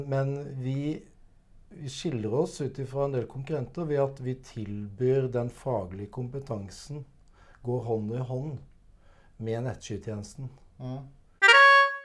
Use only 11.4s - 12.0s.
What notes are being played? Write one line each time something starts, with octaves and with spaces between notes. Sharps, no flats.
G4
A#4
C#5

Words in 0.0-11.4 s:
men vi, vi, skiller oss ut fra en del konkurrenter ved at vi tilbyr den faglige kompetansen går hånd i hånd med nettskytjenesten. Mm.